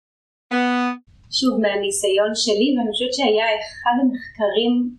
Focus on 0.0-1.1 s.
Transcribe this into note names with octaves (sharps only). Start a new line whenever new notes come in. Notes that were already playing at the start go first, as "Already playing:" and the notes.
B3